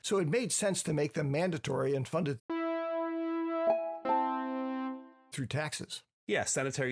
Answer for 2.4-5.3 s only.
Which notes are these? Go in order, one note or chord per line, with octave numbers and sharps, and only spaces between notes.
E4
E5 G#5
C4 E4 A5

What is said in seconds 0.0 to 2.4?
so it made sense to make them mandatory and funded